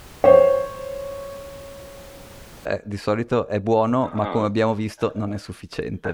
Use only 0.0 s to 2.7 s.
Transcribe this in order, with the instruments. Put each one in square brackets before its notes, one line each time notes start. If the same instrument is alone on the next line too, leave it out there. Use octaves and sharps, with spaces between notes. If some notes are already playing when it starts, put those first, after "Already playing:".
[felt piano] C5 C#5